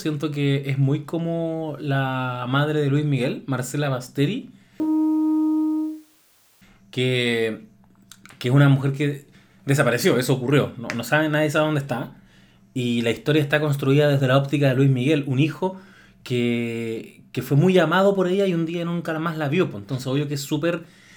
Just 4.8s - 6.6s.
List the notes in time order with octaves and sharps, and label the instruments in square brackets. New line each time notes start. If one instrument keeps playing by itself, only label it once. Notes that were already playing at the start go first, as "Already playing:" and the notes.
Already playing: [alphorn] D#4